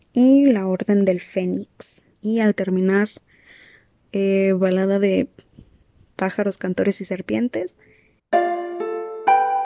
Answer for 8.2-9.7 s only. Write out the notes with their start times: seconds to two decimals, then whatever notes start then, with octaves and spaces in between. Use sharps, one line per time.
8.33 F4 D5 F5
8.80 A4
9.27 B4 G5 B5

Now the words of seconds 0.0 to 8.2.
y la Orden del Fénix. Y al terminar eh, balada de pájaros, cantores y serpientes.